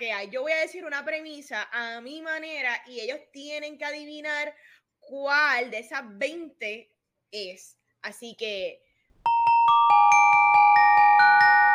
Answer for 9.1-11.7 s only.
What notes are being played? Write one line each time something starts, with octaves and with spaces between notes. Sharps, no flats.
A#5
A#5
D6
G#5
D7
D7
G#5
A#6
G#5
F#6
A#6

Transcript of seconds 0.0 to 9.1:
que hay. Yo voy a decir una premisa a mi manera y ellos tienen que adivinar cuál de esas 20 es. Así que